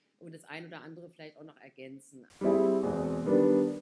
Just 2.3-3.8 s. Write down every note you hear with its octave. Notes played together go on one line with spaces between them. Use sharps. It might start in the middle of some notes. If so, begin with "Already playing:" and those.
G3 C4 E4 G#4
E2 B2 G#3 C4
D#3 G3 B3 D4